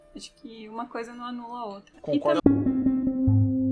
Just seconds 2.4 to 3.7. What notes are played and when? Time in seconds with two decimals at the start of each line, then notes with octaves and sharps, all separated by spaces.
2.45 G#2 C#4
2.66 C4
2.86 C4
3.07 C4
3.27 G#2